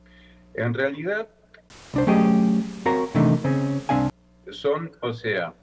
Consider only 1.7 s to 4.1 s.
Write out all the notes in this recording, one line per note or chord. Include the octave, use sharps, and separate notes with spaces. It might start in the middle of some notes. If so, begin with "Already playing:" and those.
C2 D4 C5
F#3 A3 C#4 G4 G#4 D#5
C4 F#4 A#4 C#5 F5 A#5
C3 D#3 E3 A3 D4 D#4
C#3 C4 C#4
C2 F3 C4 D4 F5 G#5